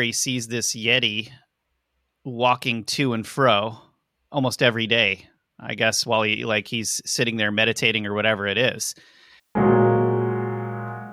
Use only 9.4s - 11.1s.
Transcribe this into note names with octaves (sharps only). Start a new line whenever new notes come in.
A#2 F#3 G#3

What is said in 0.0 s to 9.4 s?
He sees this yeti walking to and fro almost every day. I guess while he like he's sitting there meditating or whatever it is,